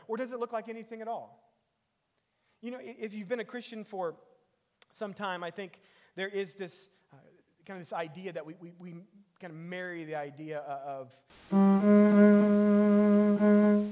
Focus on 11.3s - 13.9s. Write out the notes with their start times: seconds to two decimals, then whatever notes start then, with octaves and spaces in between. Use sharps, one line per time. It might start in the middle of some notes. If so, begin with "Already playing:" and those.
11.52 G3
11.83 G#3
12.14 G#3
12.46 G#3
13.39 G#3